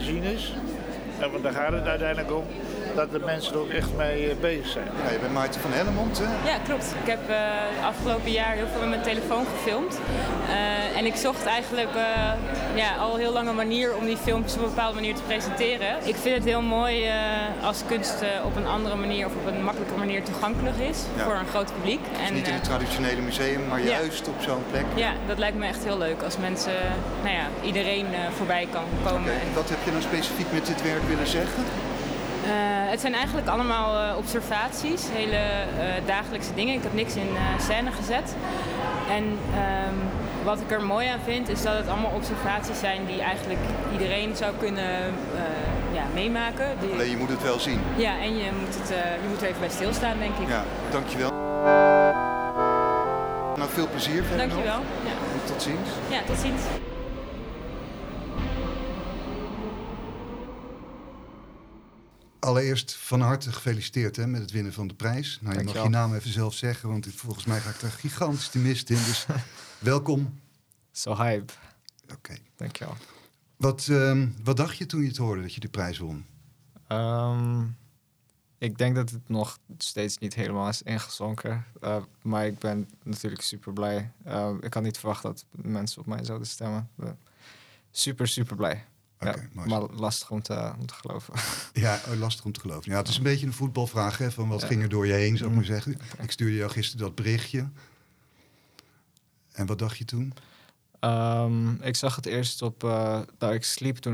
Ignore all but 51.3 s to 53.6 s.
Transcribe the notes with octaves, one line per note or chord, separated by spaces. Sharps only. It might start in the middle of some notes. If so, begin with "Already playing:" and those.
Already playing: D3 G3 D4
G5
B2 B3 E4
A4
C3 F3 C4